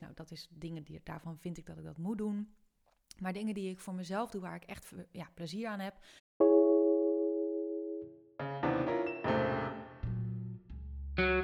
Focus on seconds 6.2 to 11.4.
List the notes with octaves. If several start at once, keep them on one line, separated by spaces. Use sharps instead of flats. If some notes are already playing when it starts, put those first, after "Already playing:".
E4 G#4 C#5
C#3
D#2 C3 E3 B3 D4
C#4 E4 F4 A#4
E7
E1 A1 C3 A3
A#2 F#3
C#2
F#3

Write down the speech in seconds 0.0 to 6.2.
Nou, dat is dingen die daarvan vind ik dat ik dat moet doen. Maar dingen die ik voor mezelf doe, waar ik echt ja, plezier aan heb,